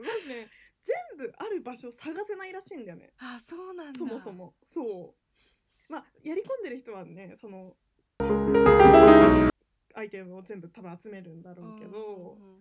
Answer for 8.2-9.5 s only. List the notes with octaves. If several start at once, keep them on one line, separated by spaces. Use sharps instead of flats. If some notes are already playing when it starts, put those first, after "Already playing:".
Already playing: C#2 A#4
G#3
C#3
A#4
C#2 G#4
G4
C#2
E4
G#3 D#4
B1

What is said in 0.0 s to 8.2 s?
マジね。全部ある場所を探せないらしいんだよね。あそうなんだ。そもそも。そう。まあやり込んでる人はねその